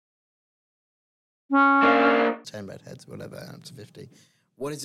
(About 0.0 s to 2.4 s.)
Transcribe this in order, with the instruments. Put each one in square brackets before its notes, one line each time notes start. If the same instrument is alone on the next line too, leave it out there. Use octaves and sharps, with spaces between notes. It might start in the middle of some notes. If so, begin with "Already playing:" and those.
[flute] C#4
[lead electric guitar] A#3 D4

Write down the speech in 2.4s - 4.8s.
10 redheads, whatever, up to 50. What is